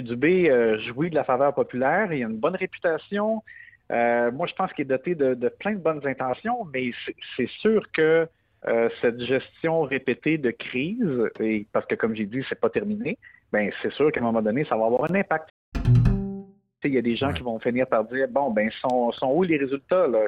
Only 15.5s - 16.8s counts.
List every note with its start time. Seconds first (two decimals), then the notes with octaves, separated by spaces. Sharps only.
15.75 C4
15.85 B2
15.95 D#3
16.05 G3